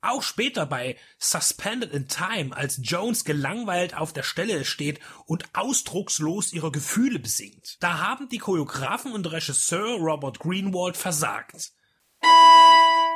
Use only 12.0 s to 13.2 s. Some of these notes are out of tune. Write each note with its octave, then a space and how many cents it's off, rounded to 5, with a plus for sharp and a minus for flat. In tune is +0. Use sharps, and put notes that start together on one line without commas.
E4 +0 B5 +0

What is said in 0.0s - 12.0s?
Auch später bei Suspended in Time, als Jones gelangweilt auf der Stelle steht und ausdruckslos ihre Gefühle besingt. Da haben die Choreografen und Regisseur Robert Greenwald versagt.